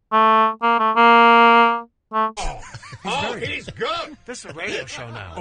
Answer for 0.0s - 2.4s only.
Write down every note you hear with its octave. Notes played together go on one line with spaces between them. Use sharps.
A3
A#3
A3
A#3
A3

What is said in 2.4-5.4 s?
Oh, He's oh, he's good. This is a radio show now.